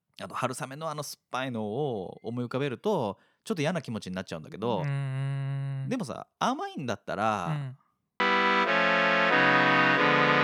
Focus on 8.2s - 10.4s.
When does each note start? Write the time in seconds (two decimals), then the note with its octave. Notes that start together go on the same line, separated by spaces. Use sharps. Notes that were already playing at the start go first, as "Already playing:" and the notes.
Already playing: G3 B3 E4
8.64 F3 A3 C#4
9.29 C#3 F#3 B3 D#4
9.95 D3 F3 G#3 B3